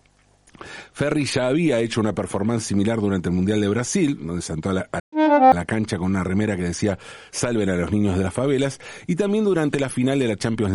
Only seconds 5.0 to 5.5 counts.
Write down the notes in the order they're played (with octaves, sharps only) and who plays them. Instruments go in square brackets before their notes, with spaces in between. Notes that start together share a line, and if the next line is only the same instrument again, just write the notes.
[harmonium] D#4
D4
C4